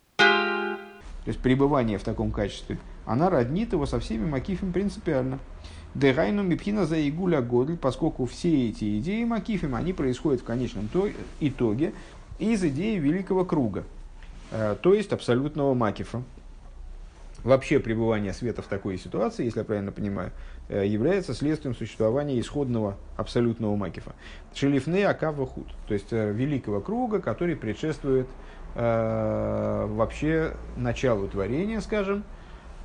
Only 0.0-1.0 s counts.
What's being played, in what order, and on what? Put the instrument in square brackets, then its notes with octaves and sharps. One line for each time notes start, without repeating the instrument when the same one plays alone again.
[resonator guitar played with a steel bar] G#3 F4 G4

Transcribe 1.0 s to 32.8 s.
то есть пребывание в таком качестве, она роднит его со всеми Макифами принципиально. Дерайну мипхина за игуля годль, поскольку все эти идеи Макифим, они происходят в конечном итоге из идеи великого круга, э, то есть абсолютного Макифа. Вообще пребывание света в такой ситуации, если я правильно понимаю, э, является следствием существования исходного абсолютного Макифа. Шелифны Акава Худ, то есть э, великого круга, который предшествует э, вообще началу творения, скажем,